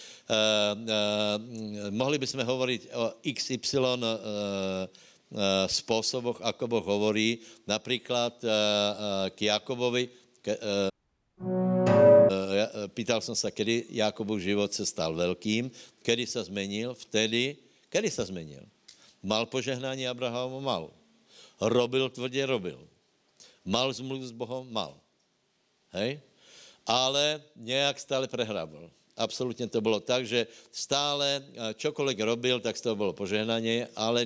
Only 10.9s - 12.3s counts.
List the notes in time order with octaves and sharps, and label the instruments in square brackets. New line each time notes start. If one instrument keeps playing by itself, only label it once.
[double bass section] B2 F#3
[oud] A2 C#3 G3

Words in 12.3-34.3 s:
pýtal som sa, kedy Jakobov život se stal veľkým, kedy sa zmenil, vtedy, kedy sa zmenil. Mal požehnání Abrahamu? Mal. Robil tvrdě? Robil. Mal zmluv s Bohom? Mal. Hej? Ale nějak stále prehrával. Absolutně to bylo tak, že stále eh, čokoliv robil, tak z toho bylo požehnaně, ale